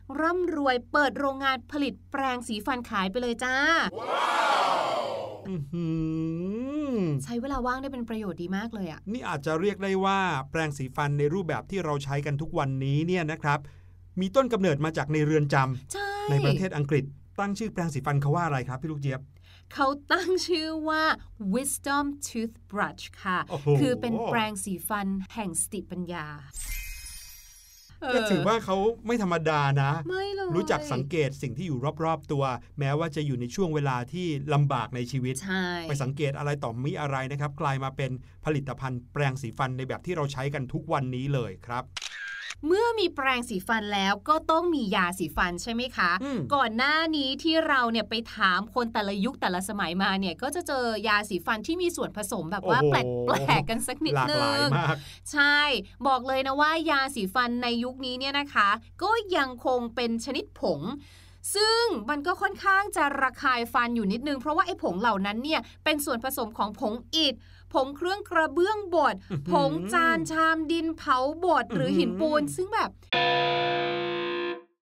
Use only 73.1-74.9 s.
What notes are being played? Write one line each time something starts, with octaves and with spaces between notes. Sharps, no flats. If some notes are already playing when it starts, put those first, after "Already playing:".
F4 B4